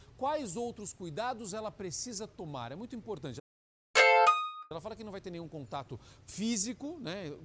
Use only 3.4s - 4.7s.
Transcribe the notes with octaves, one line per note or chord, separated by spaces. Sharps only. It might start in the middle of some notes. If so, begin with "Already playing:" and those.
A4 C5 D5 F5
D#6